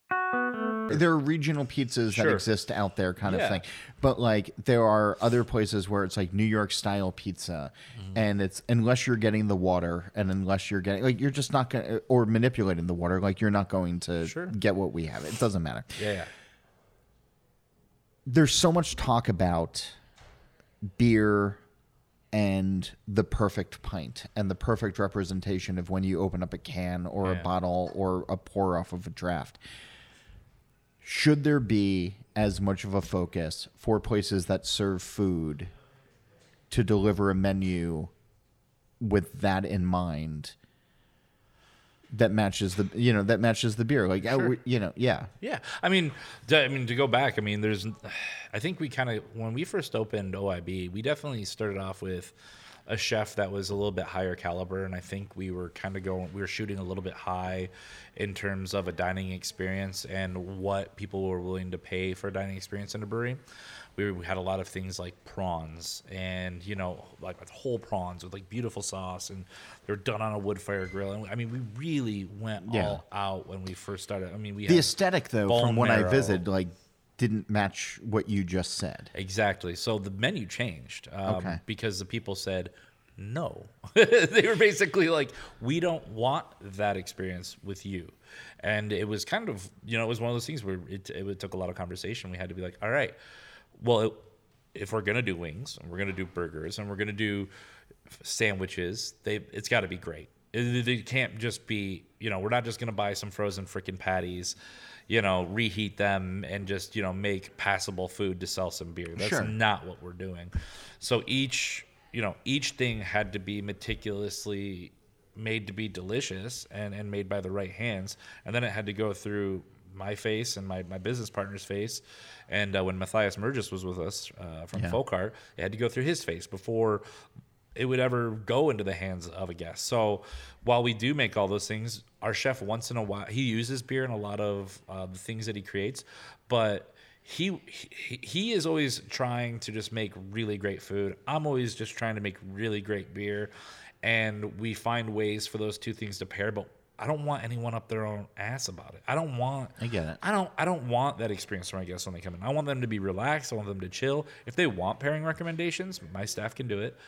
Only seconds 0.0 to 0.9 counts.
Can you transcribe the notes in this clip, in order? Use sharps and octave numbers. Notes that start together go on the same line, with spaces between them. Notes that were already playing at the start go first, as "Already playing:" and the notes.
F#4
B3
A3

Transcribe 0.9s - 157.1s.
there, there are regional pizzas that exist out there, kind Yeah. of thing. But like there are other places where it's like New York style pizza, Mm-hmm. and it's unless you're getting the water, and unless you're getting like you're just not going to or manipulating the water, like you're not going to Sure. get what we have. It doesn't matter. yeah, yeah. There's so much talk about beer and the perfect pint and the perfect representation of when you open up a can or Yeah. a bottle or a pour off of a draft. Should there be as much of a focus for places that serve food to deliver a menu with that in mind that matches the you know that matches the beer like Sure. you know yeah Yeah, I mean, I mean to go back. I mean, there's, I think we kind of when we first opened OIB, we definitely started off with a chef that was a little bit higher caliber, and I think we were kind of going, we were shooting a little bit high in terms of a dining experience and what people were willing to pay for a dining experience in a brewery. We, we had a lot of things like prawns and you know like whole prawns with like beautiful sauce and they're done on a wood fire grill and I mean we really went Yeah. all out when we first started I mean we the aesthetic though from when i visited like didn't match what you just said Exactly. So the menu changed um, Okay. because the people said no. they were basically like, we don't want that experience with you. And it was kind of, you know, it was one of those things where it, it took a lot of conversation. We had to be like, all right, well, it, if we're going to do wings and we're going to do burgers and we're going to do sandwiches, they it's got to be great. It, it can't just be, you know, we're not just going to buy some frozen freaking patties, you know, reheat them and just, you know, make passable food to sell some beer. That's Sure. not what we're doing. So each, you know, each thing had to be meticulously made to be delicious and, and made by the right hands. And then it had to go through my face and my, my business partner's face. And uh, when Matthias Merges was with us uh, from Yeah. Folk Art, it had to go through his face before it would ever go into the hands of a guest. So while we do make all those things, our chef once in a while he uses beer in a lot of uh, the things that he creates, but he, he he is always trying to just make really great food. I'm always just trying to make really great beer, and we find ways for those two things to pair. But I don't want anyone up their own ass about it. I don't want. I get it. I don't. I don't want that experience for my guests when they come in. I want them to be relaxed. I want them to chill. If they want pairing recommendations, my staff can do it.